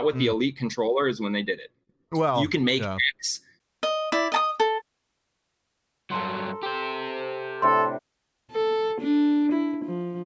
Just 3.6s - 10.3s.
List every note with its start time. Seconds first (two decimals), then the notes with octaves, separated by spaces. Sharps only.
3.83 D#5
4.12 E4 D5
4.32 D#5 A5 D#6
4.60 A4
6.11 G2 F#3 A4 A#4 C6
6.63 G4 C5
7.62 A2 C3 D4 A4 C6
8.51 A4
9.01 D4
9.52 E4
9.85 F3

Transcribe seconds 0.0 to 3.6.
with the Elite controller is when they did it. Well, you can make yeah. X.